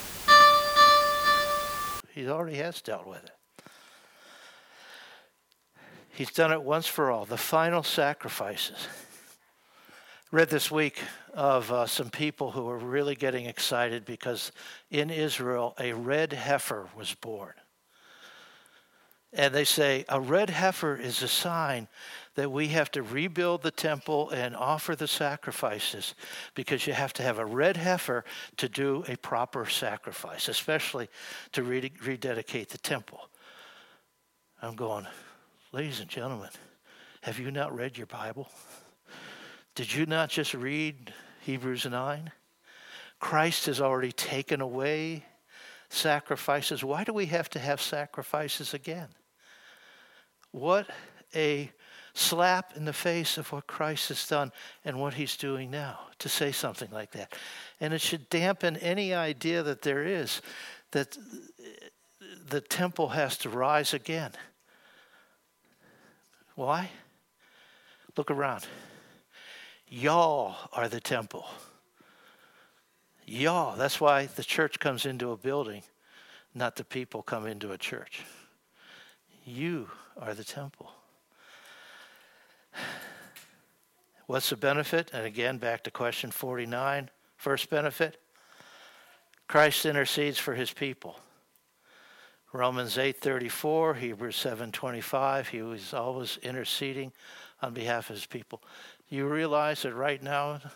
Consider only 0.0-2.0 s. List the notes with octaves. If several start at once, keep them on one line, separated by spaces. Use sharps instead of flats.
D5
D5
D5